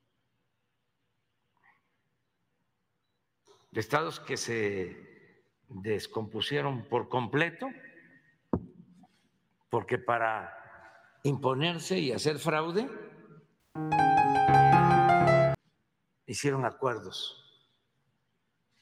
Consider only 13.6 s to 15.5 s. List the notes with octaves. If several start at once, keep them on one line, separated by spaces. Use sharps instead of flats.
D#3
G#5
C#3 G5
G#5
C#3
G5
C#2
G5
F3 G#5
G5
F3
F5
C#2
E5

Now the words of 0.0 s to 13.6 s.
De estados que se descompusieron por completo porque para imponerse y hacer fraude